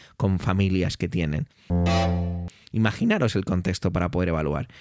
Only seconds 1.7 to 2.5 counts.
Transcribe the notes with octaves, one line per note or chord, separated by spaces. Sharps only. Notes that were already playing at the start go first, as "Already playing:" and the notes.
Already playing: F2
A2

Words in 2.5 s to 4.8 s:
Imaginaros el contexto para poder evaluar.